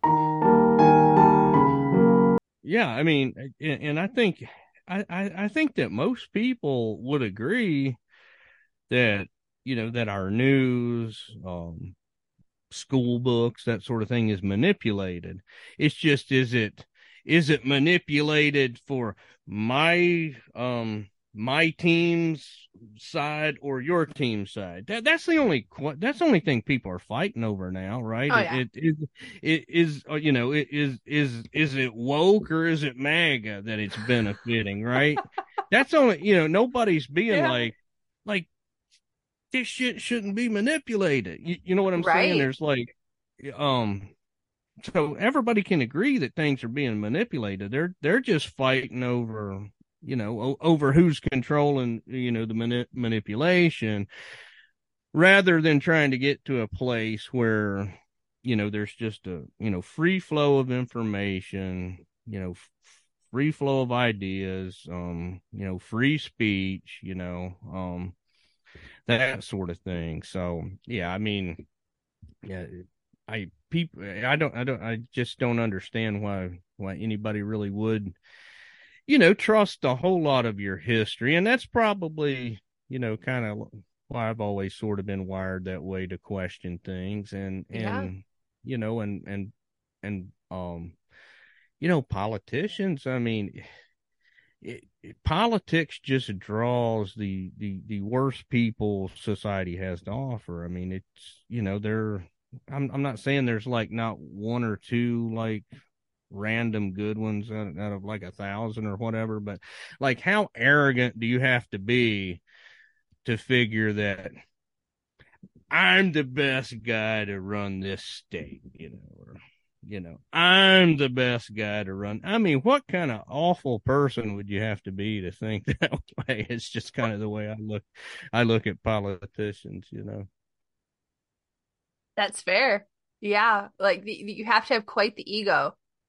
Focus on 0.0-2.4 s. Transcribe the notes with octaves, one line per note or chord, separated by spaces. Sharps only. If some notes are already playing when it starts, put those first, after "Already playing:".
D#3 A#5
G3 A#3 A5
D#3 G#5
G3 A#3 A5
C#3 B5
F#3 A#3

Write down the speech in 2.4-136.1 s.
Yeah. I mean, and I think, I, I think that most people would agree that, you know, that our news, um, school books, that sort of thing is manipulated. It's just, is it, is it manipulated for my, um, my team's side or your team's side. That that's the only that's the only thing people are fighting over now, right? Oh, yeah. It, it, it is uh, you know it is is is it woke or is it MAGA that it's benefiting, right? that's only you know nobody's being yeah. like like this shit shouldn't be manipulated. You, you know what I'm right. saying? There's like, um, so everybody can agree that things are being manipulated. They're they're just fighting over, you know, o- over who's controlling, you know, the mani- manipulation, rather than trying to get to a place where, you know, there's just a you know free flow of information, you know, f- free flow of ideas, um, you know, free speech, you know, um that sort of thing. So yeah, I mean, yeah, I people, I don't, I don't, I just don't understand why why anybody really would you know, trust a whole lot of your history. And that's probably, you know, kind of why I've always sort of been wired that way to question things and, and, yeah. you know, and, and, and, um, you know, politicians, I mean, it, it, politics just draws the, the, the worst people society has to offer. I mean, it's, you know, they're, I'm, I'm not saying there's like not one or two like random good ones out, out of like a thousand or whatever, but like how arrogant do you have to be to figure that I'm the best guy to run this state, you know, or you know, I'm the best guy to run. I mean, what kind of awful person would you have to be to think that way? It's just kind of the way I look I look at politicians, you know. That's fair. Yeah, like the, you have to have quite the ego.